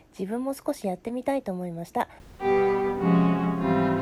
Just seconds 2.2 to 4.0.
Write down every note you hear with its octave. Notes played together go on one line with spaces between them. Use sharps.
B2 G3 B3 G4
C3 F3 G#3 C#4 F#4
G#2 E3 G3 C4 F4